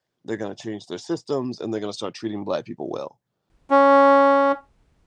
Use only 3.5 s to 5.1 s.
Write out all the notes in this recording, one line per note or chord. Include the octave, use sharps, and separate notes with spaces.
C#4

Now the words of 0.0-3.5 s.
they're going to change their systems, and they're going to start treating black people well.